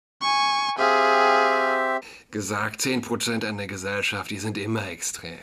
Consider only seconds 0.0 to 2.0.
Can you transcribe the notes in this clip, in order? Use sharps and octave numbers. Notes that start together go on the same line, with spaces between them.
G#5 C#6
C4 G4 G#4 E5 F5